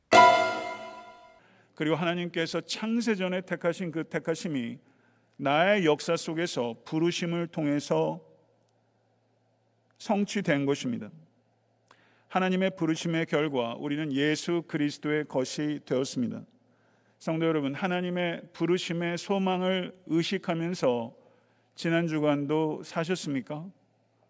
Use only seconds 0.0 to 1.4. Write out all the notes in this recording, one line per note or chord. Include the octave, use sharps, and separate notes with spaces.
E5 F5 B5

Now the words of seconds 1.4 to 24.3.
그리고 하나님께서 창세전에 택하신 그 택하심이 나의 역사 속에서 부르심을 통해서 성취된 것입니다. 하나님의 부르심의 결과 우리는 예수 그리스도의 것이 되었습니다. 성도 여러분, 하나님의 부르심의 소망을 의식하면서 지난 주간도 사셨습니까?